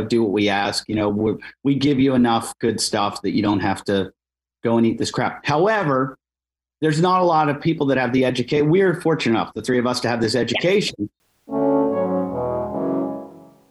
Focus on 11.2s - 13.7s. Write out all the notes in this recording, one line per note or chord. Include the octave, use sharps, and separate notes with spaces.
D2 D3 A3 C#4
G#2 F#3 C#4 C#5
E2 B2 G#3
F#2 C#3 E3 G#3